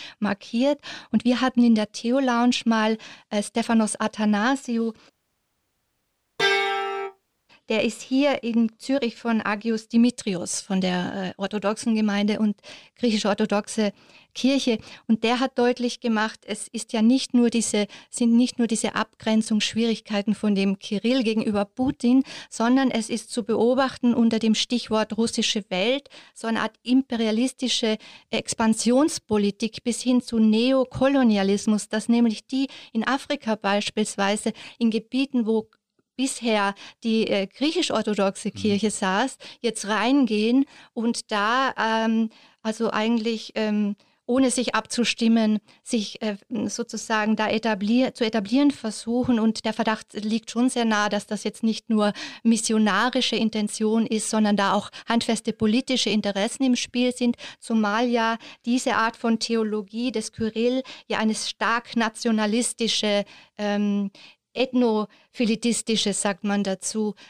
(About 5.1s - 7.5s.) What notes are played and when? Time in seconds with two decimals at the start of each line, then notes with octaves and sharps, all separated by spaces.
6.40 A#3 G4 A4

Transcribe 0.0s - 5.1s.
markiert. Und wir hatten in der Theo-Lounge mal äh, Stephanos Athanasiou,